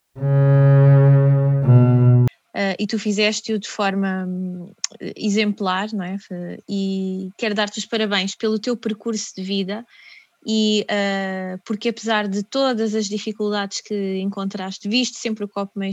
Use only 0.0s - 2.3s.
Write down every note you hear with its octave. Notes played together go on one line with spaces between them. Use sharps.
C#3
B2